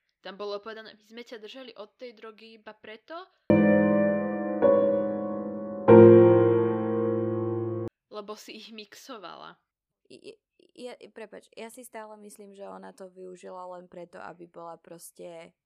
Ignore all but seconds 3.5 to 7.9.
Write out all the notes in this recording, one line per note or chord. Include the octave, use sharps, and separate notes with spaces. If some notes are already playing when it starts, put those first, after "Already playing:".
Already playing: G#2 E3 C5 D5
B4 C#5
A2 F3 A#4 C5